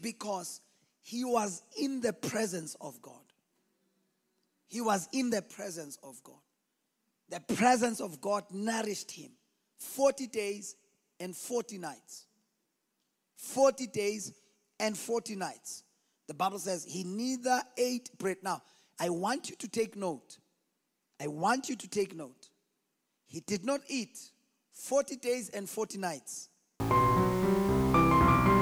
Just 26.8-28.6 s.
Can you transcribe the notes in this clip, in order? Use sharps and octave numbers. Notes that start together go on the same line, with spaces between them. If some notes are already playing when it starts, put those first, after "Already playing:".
Already playing: A1
B2 C6
F#3
G3
C2
E3 D6
C6
B1
D6
G3 C6